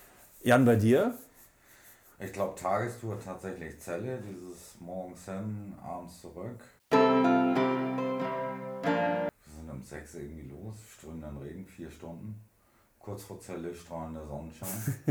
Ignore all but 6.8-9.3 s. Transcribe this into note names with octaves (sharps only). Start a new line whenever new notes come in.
C3 G3 C4 A4
F4
C3 G3 C4 G4
C5
C3 G3 C4
G2 F3 A#3 D4